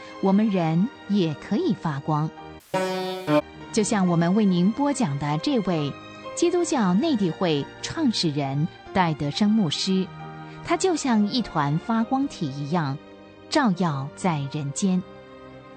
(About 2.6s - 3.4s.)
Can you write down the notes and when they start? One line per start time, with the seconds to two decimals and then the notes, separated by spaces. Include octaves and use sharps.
2.74 F#3
3.27 D3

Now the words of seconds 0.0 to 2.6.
我们人也可以发光，